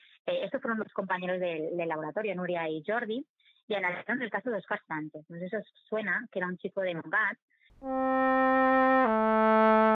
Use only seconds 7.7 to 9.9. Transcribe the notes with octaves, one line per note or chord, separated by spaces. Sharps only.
C4
A3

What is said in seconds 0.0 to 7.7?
estos fueron los compañeros del, del laboratorio, Nuria y Jordi, y analizaron el caso de Oscar Sánchez. No sé si os suena, que era un chico de Montgat